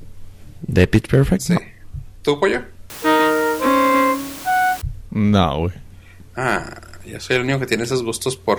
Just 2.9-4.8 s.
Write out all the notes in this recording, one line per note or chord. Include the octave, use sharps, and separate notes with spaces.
D#4 A#4
C#4 C5
F#5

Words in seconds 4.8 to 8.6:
No, güey. Ah, yo soy el único que tiene esos gustos por...